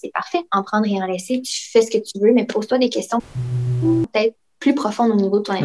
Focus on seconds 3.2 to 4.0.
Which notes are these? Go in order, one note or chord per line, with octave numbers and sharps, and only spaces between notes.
B2
B2
B2
E4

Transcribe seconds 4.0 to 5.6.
peut-être plus profondes au niveau de ton mhm.